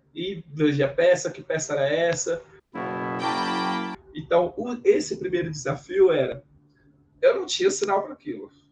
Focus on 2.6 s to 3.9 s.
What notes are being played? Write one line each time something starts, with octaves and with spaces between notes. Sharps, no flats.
F#1 B2 E4
F#3 A#3 E4 G5 A5 B5 C#6 D6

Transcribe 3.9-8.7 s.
Então, esse primeiro desafio era, eu não tinha sinal para aquilo,